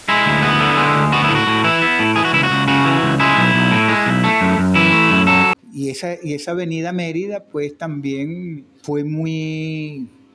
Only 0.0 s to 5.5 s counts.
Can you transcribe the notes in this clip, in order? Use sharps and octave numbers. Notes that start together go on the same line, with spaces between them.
G#3 E4
D2
B3
D3
G#3
D2
B3 F#4
E4
A2
F#4
A2
E3 E4
B3
A2
E3 G#4
F#4
C#2 E4
F#4
C#2
C#3 F#4
E3
C#2
G#3 E4
B1
B1
A2
G#3
B1
A3
F#2
F#2
E3 E4
A3
F#2
F#3 A4